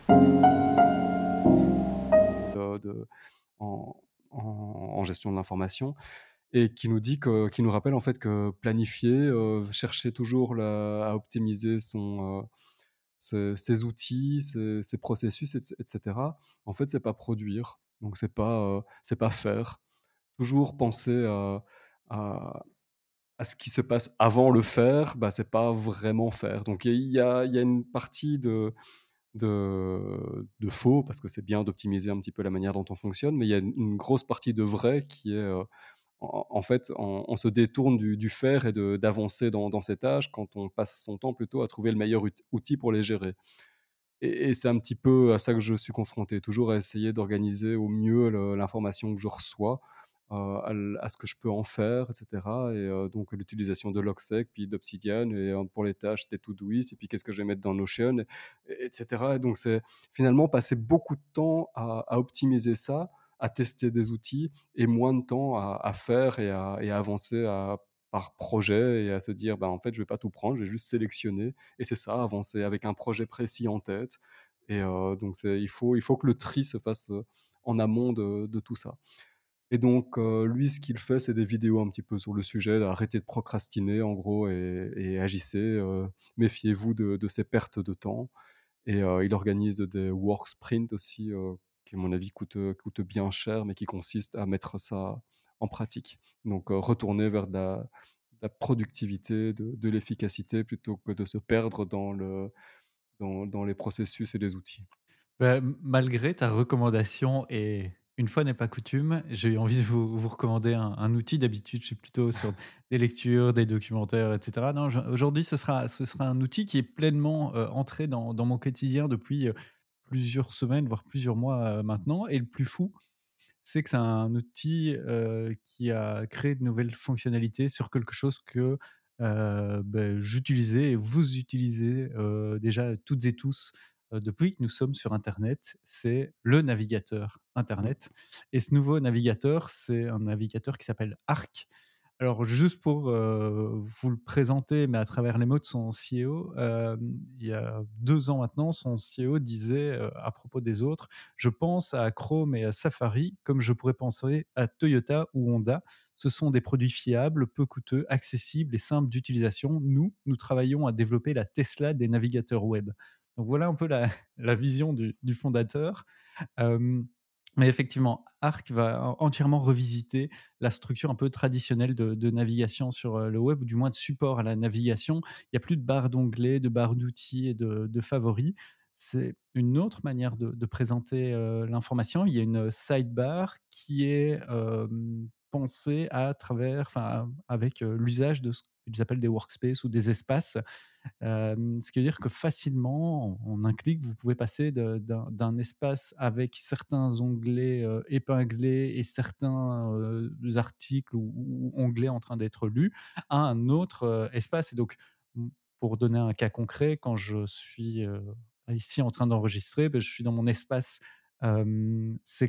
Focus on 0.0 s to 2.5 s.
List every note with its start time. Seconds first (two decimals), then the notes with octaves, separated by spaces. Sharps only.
0.09 F#2 C#3 G#3 C4 F5
0.43 F#5
0.78 F5
1.44 C2 C3 F3 C4 D#4
2.12 D#5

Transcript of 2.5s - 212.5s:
euh, de, en, gestion de l'information, et qui nous dit que, qui nous rappelle en fait que planifier, euh, chercher toujours à optimiser son ses, outils, ses, processus, etc. En fait, c'est pas produire, donc c'est pas c'est pas faire. Toujours penser à ce qui se passe avant le faire, bah, c'est pas vraiment faire. Donc il y a, une partie de, de, faux, parce que c'est bien d'optimiser un petit peu la manière dont on fonctionne, mais il y a une, grosse partie de vrai qui est, euh, en, fait, on, se détourne du, faire et d'avancer dans, dans tâches quand on passe son temps plutôt à trouver le meilleur outil pour les gérer. Et, et c'est un petit peu à ça que je suis confronté, toujours à essayer d'organiser au mieux l'information que je reçois euh, à, ce que je peux en faire, etc. Et euh, donc l'utilisation de Logsec, puis d'Obsidian, et euh, pour les tâches, c'était Todoist, et puis qu'est-ce que je vais mettre dans Notion, etc. Et donc c'est finalement passer beaucoup de temps à, optimiser ça, à tester des outils, et moins de temps à, faire et à, avancer par projet et à se dire, bah, en fait, je vais pas tout prendre, je vais juste sélectionner. Et c'est ça, avancer avec un projet précis en tête. Et donc, il faut, il faut que le tri se fasse en amont de tout ça. Et donc, euh, lui, ce qu'il fait, c'est des vidéos un petit peu sur le sujet, arrêtez de procrastiner, en gros, et, agissez, euh, méfiez-vous de, ces pertes de temps. Et euh, il organise des work sprints aussi, qui, à mon avis, coûtent, bien cher, mais qui consistent à mettre ça en pratique. Donc, retourner vers la, productivité, de, l'efficacité, plutôt que de se perdre dans, le, dans, les processus et les outils. Bah, malgré ta recommandation et une fois n'est pas coutume, j'ai eu envie de vous, recommander un, outil. D'habitude, je suis plutôt sur des lectures, des documentaires, etc. Aujourd'hui, ce sera, un outil qui est pleinement euh, entré dans, mon quotidien depuis euh, plusieurs semaines, voire plusieurs mois euh, maintenant. Et le plus fou, c'est que c'est un outil qui a créé de nouvelles fonctionnalités sur quelque chose que ben, j'utilisais et vous utilisez déjà toutes et tous depuis que nous sommes sur Internet, c'est le navigateur Internet. Et ce nouveau navigateur, c'est un navigateur qui s'appelle Arc. Alors, juste pour euh, vous le présenter, mais à travers les mots de son CEO, euh, il y a deux ans maintenant, son CEO disait à propos des autres Je pense à Chrome et à Safari comme je pourrais penser à Toyota ou Honda. Ce sont des produits fiables, peu coûteux, accessibles et simples d'utilisation. Nous, nous travaillons à développer la Tesla des navigateurs web. Donc voilà un peu la, vision du, fondateur. Mais effectivement, Arc va entièrement revisiter la structure un peu traditionnelle de, navigation sur le web, ou du moins de support à la navigation. Il n'y a plus de barre d'onglets, de barre d'outils et de, favoris. C'est une autre manière de, présenter l'information. Il y a une sidebar qui est pensée à travers, avec l'usage de ce qu'ils appellent des workspaces ou des espaces ce qui veut dire que facilement, en un clic, vous pouvez passer d'un espace avec certains onglets épinglés et certains articles ou, onglets en train d'être lus à un autre espace. Et donc, pour donner un cas concret, quand je suis ici en train d'enregistrer, ben, je suis dans mon espace c'est